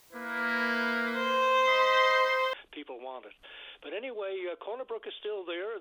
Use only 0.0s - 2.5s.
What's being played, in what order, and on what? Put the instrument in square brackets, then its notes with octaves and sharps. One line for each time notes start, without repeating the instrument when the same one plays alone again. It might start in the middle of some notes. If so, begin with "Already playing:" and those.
[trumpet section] A#3 E4 B4
[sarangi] C5
[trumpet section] D#5 B5 C6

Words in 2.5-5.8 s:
people wanted. But anyway, uh, Corner Brook is still there.